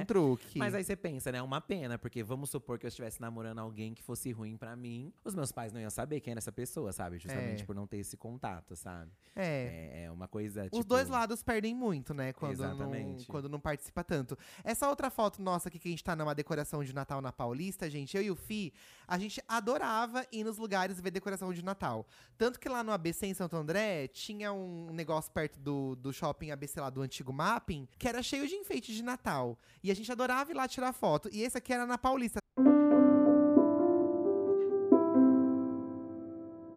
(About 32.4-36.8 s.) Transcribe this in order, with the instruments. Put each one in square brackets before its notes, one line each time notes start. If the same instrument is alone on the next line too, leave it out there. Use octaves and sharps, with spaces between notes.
[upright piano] C4
D4
D4
C4
D4
E4
F4
F4
G4
G4
G4
E4
C4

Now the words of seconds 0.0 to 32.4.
um truque. Mas aí você pensa, né? Uma pena, porque vamos supor que eu estivesse namorando alguém que fosse ruim pra mim. Os meus pais não iam saber quem era essa pessoa, sabe? Justamente É. por não ter esse contato, sabe? É. É, é uma coisa. Os tipo, dois lados perdem muito, né? Quando não, Exatamente. quando não participa tanto. Essa outra foto nossa aqui, que a gente tá numa decoração de Natal na Paulista, gente, eu e o Fi, a gente adorava ir nos lugares ver decoração de Natal. Tanto que lá no ABC em Santo André, tinha um negócio perto do, do shopping ABC lá do antigo Mapping, que era cheio de enfeites de Natal. E a gente adorava ir lá tirar foto. E esse aqui era na Paulista.